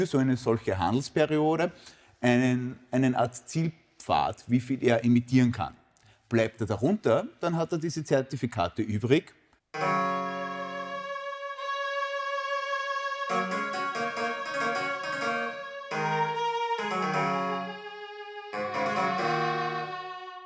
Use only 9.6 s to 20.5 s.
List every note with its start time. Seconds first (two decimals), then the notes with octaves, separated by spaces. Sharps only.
9.74 D#3
9.81 C#3 F#3 C#5
11.56 C#5
13.30 F#3 A#3 C#5
13.51 G#3 C#4
13.73 C#4 F#4
13.95 A#3 D#4
14.17 A#3 D#4
14.46 D#4
14.54 C#4
14.61 A#3 D#4
14.75 C#4 F#4
15.04 D#4
15.13 C#4
15.21 A#3 D#4
15.91 D#3 G#3 A#4
16.34 A#4
16.79 G#3 G#4
16.91 F#3
17.03 D#3
17.14 C#3 F#3
18.53 G#2 F#4
18.74 G#2 C#3
18.86 G#3
18.96 C#3 F#3
19.18 A#2 D#3